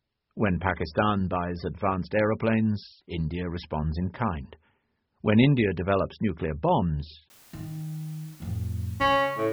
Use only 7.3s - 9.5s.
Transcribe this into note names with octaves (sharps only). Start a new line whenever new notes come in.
D#3
A1 F2
C#3 C#4
A2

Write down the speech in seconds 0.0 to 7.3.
When Pakistan buys advanced aeroplanes, India responds in kind. When India develops nuclear bombs,